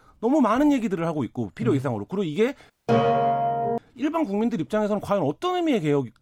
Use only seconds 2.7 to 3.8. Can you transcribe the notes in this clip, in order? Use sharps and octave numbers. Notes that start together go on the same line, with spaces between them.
D#2 C#3 G#3 A#3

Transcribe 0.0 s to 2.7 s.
너무 많은 얘기들을 하고 있고 필요 음. 이상으로 그리고 이게